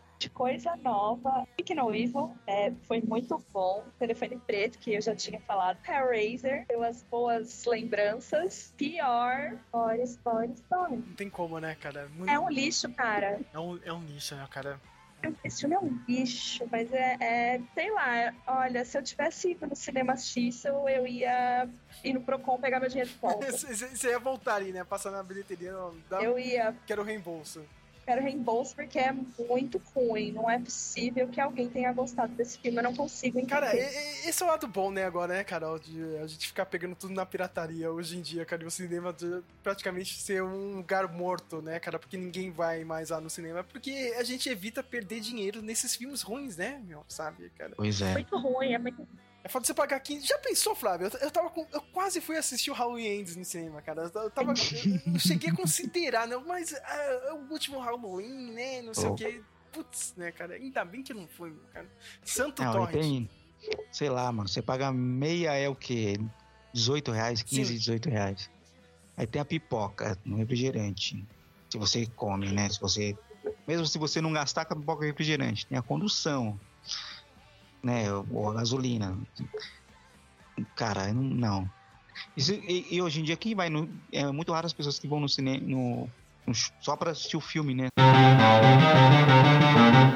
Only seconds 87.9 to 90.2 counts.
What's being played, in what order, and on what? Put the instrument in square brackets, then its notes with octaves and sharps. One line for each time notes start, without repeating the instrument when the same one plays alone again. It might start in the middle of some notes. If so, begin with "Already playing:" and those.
[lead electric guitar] C3
C3
A2
C3
D#3
C3
D3
C3
D3
D3
A#2
C3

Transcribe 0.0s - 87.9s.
de coisa nova. Peak No Evil é, foi muito bom. Telefone Preto, que eu já tinha falado. Hellraiser, deu as boas lembranças. Pior, Boris, Boris, Boris. Não tem como, né, cara? Muito- É um lixo, cara. é um, é um nicho, né, cara? Esse filme é um lixo, mas é, é, sei lá, olha, se eu tivesse ido no cinema X, eu eu ia ir no Procon pegar meu dinheiro de volta. Você ia voltar ali, né? Passar na bilheteria. não, Dá... Eu ia. Quero reembolso. Quero reembolso porque é muito ruim. Não é possível que alguém tenha gostado desse filme. Eu não consigo entender. Cara, esse é o lado bom, né, agora, né, Carol? De a gente ficar pegando tudo na pirataria hoje em dia, cara. E o cinema de praticamente ser um lugar morto, né, cara? Porque ninguém vai mais lá no cinema. Porque a gente evita perder dinheiro nesses filmes ruins, né, meu? Sabe, cara? Pois é. Muito ruim, é muito. É foda você pagar 15. Já pensou, Flávio? Eu, eu tava com. Eu quase fui assistir o Halloween Ends no cinema, cara. Eu, tava. eu, eu cheguei a considerar, né? Mas ah, é o último Halloween, né? Não sei Oh. o quê. Putz, né, cara? Ainda bem que não foi, cara. Santo Não, Torrent. tem, sei lá, mano, você paga meia é o quê? 18 reais, 15, Sim. 18 reais. Aí tem a pipoca no refrigerante. Se você come, né? Se você. Mesmo se você não gastar com a pipoca refrigerante, tem a condução. Né? Ou a gasolina. Cara, não. Isso- e, e hoje em dia, quem vai no. É muito raro as pessoas que vão no cinema. No, no só pra assistir o filme, né?